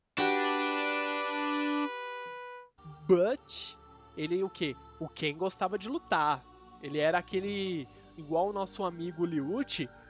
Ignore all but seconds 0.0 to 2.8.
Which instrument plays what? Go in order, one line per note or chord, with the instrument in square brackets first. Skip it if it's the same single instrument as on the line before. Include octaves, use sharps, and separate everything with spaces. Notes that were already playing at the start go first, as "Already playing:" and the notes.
[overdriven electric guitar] D4 [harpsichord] F#4 G4 [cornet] B4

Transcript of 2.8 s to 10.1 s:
but ele o que? O Ken gostava de lutar. Ele era aquele igual o nosso amigo Liucci,